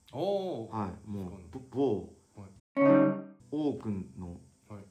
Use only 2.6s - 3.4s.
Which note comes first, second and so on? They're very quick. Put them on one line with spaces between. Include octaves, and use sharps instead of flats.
C#4 D3 D#4 G3